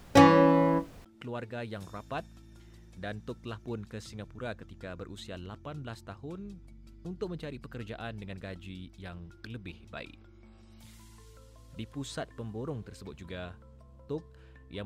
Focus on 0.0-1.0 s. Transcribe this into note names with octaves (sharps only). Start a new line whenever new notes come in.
E3 C#4